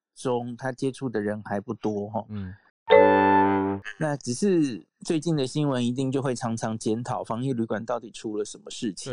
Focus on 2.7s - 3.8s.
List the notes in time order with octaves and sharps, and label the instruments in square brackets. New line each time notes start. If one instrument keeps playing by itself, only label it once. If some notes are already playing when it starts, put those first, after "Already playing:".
[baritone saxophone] G2 [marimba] A4 B4 C#5 [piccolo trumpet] A5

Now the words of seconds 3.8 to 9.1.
那只是最近的新闻一定就会常常检讨防疫旅馆到底出了什么事情。